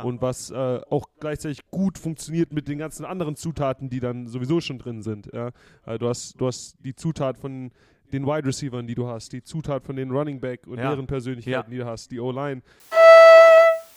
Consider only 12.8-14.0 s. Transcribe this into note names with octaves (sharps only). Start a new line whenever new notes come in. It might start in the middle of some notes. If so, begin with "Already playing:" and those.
E5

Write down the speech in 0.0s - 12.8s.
Und was äh, auch gleichzeitig gut funktioniert mit den ganzen anderen Zutaten, die dann sowieso schon drin sind. Ja. Äh, du hast, du hast die Zutat von den Wide Receivers, die du hast, die Zutat von den Running Back und deren Persönlichkeiten, die du hast, die O-Line.